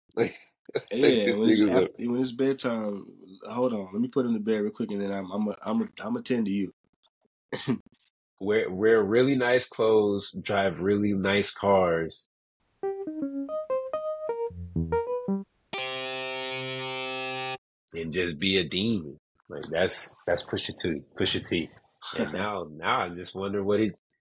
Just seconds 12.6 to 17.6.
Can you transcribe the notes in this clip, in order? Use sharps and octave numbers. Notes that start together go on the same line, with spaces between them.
G4
D#4
C#4
D#5
C5
D#5
A#4
F2
E2
A#4
B4
G3
G4 C5